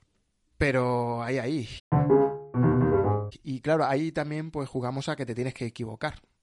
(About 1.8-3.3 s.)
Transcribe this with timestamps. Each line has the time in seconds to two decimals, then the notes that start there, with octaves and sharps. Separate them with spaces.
1.92 D2 D3
2.09 C#2 C#3
2.54 B2
2.62 D#2 D#3
2.71 B2
2.81 D#2 D#3
2.92 G2 G3
3.04 G#2 G#3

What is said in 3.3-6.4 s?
Y claro, ahí también pues jugamos a que te tienes que equivocar.